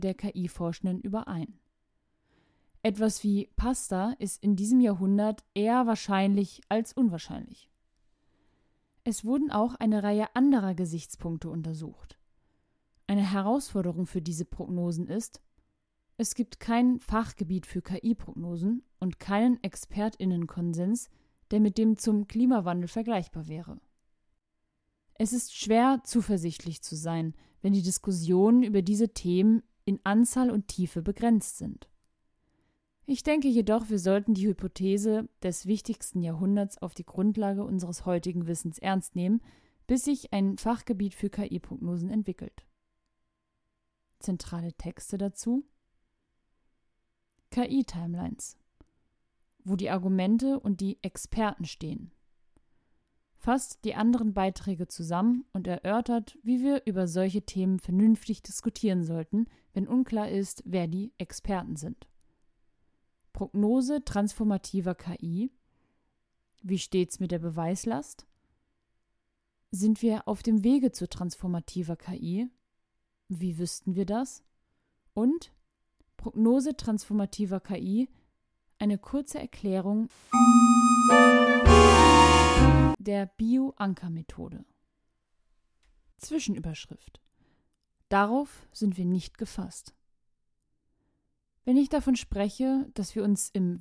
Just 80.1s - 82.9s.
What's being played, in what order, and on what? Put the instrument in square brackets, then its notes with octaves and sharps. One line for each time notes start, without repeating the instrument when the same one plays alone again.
[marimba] A#3 B3 G5 [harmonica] D#6
[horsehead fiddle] B3 D5 [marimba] B4 F5 A5
[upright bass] D#2 [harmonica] B3 F4 C#5 [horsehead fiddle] G4 G#4
[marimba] D4 E4 [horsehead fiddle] A#5
[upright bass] C#2 [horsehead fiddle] C4 D#4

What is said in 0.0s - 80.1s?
der KI-Forschenden überein. Etwas wie Pasta ist in diesem Jahrhundert eher wahrscheinlich als unwahrscheinlich. Es wurden auch eine Reihe anderer Gesichtspunkte untersucht. Eine Herausforderung für diese Prognosen ist, es gibt kein Fachgebiet für KI-Prognosen und keinen Expertinnenkonsens, der mit dem zum Klimawandel vergleichbar wäre. Es ist schwer, zuversichtlich zu sein, wenn die Diskussionen über diese Themen in Anzahl und Tiefe begrenzt sind. Ich denke jedoch, wir sollten die Hypothese des wichtigsten Jahrhunderts auf die Grundlage unseres heutigen Wissens ernst nehmen, bis sich ein Fachgebiet für KI-Prognosen entwickelt. Zentrale Texte dazu KI-Timelines, wo die Argumente und die Experten stehen. Fasst die anderen Beiträge zusammen und erörtert, wie wir über solche Themen vernünftig diskutieren sollten, wenn unklar ist, wer die Experten sind. Prognose transformativer KI. Wie steht's mit der Beweislast? Sind wir auf dem Wege zu transformativer KI? Wie wüssten wir das? Und Prognose transformativer KI eine kurze Erklärung